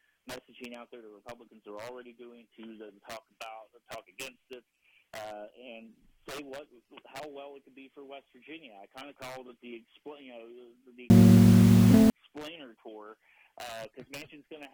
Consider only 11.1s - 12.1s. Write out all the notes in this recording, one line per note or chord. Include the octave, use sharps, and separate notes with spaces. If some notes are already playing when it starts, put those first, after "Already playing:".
Already playing: A2 F#3 A#3
A3 C4